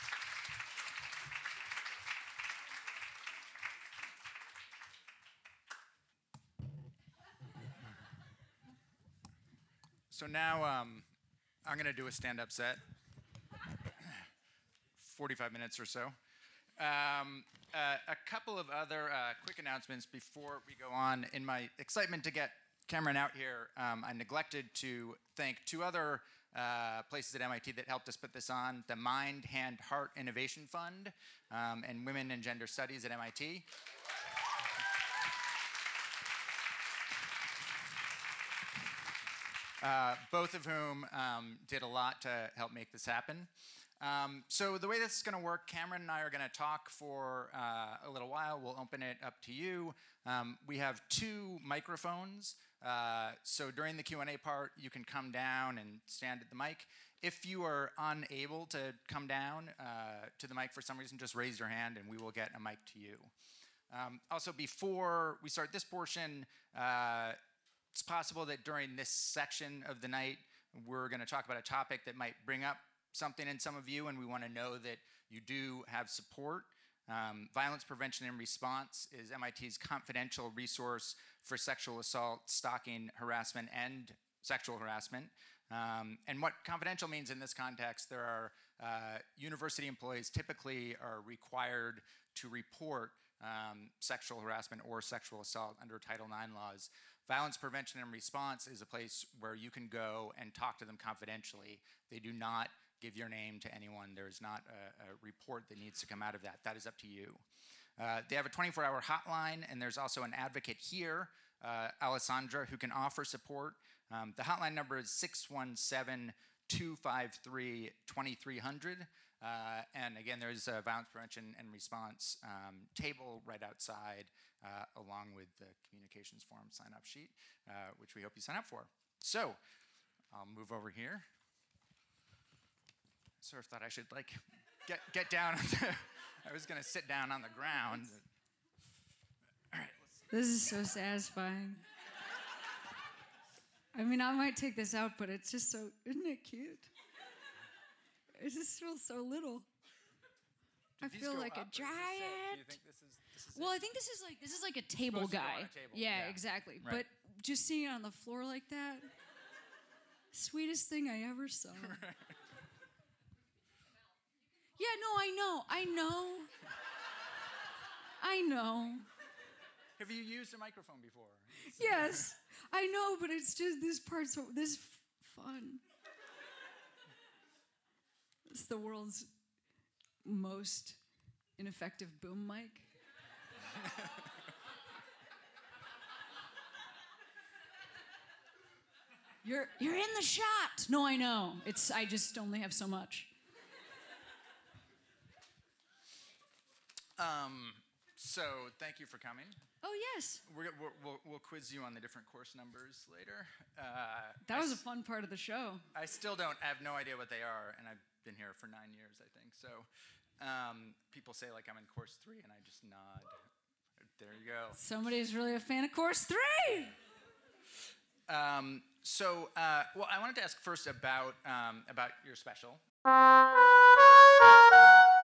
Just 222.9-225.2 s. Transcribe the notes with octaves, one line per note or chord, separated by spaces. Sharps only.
C4
B4
C#5
A#4
F#5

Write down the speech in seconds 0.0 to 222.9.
So now um, I'm going to do a stand up set, 45 minutes or so. Um, uh, a couple of other uh, quick announcements before we go on. In my excitement to get Cameron out here, um, I neglected to thank two other uh, places at MIT that helped us put this on the Mind, Hand, Heart Innovation Fund um, and Women and Gender Studies at MIT. Uh, both of whom um, did a lot to help make this happen. Um, so the way this is going to work, Cameron and I are going to talk for uh, a little while. We'll open it up to you. Um, we have two microphones. Uh, so during the Q&A part, you can come down and stand at the mic. If you are unable to come down uh, to the mic for some reason, just raise your hand and we will get a mic to you. Um, also, before we start this portion, uh, it's possible that during this section of the night, we're going to talk about a topic that might bring up something in some of you, and we want to know that you do have support. Um, Violence Prevention and Response is MIT's confidential resource for sexual assault, stalking, harassment, and sexual harassment. Um, and what confidential means in this context, there are uh, university employees typically are required to report um, sexual harassment or sexual assault under Title IX laws. Violence prevention and response is a place where you can go and talk to them confidentially. They do not give your name to anyone. There's not a, a report that needs to come out of that. That is up to you. Uh, they have a 24 hour hotline, and there's also an advocate here, uh, Alessandra, who can offer support. Um, the hotline number is 617 253 2300. Uh, and again, there's a violence prevention and response um, table right outside, uh, along with the communications form sign up sheet, uh, which we hope you sign up for. So I'll move over here. Sort of thought I should like get, get down. The, I was going to sit down on the ground. All right. This is so satisfying. I mean, I might take this out, but it's just so, isn't it cute? It just feels so little. I feel like a giant. This is, this is well, I think this is like this is like a table guy. A table. Yeah, yeah, exactly. Right. But just seeing it on the floor like that, sweetest thing I ever saw. Yeah, no, I know. I know. I know. Have you used a microphone before? Yes, I know, but it's just this part's so this f- fun. It's the world's most ineffective boom mic. you're you're in the shot. No, I know. It's I just only have so much. Um, so thank you for coming. Oh yes, We're, we're, we'll, we'll quiz you on the different course numbers later. Uh, that was a s- fun part of the show. I still don't. I have no idea what they are, and I've been here for nine years, I think. So um, people say like I'm in course three, and I just nod. There you go. Somebody's really a fan of course three. Um, so, uh, well, I wanted to ask first about um, about your special.